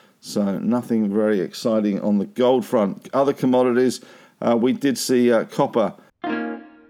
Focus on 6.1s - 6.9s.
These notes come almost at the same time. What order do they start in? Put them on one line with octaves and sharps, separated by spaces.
F4 D#4 A#3 C#4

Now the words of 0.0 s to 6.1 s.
So nothing very exciting on the gold front. Other commodities uh, we did see uh, copper